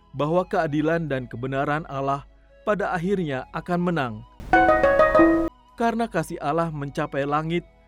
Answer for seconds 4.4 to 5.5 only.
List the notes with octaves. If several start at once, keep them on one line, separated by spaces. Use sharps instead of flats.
E4 C5 F#5
D#5
C#5
D#5
E4 C5 D#5